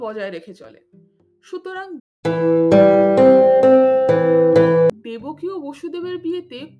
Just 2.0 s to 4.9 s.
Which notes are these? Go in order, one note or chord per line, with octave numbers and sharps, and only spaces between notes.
E3
G3
C4
C4
E3
E3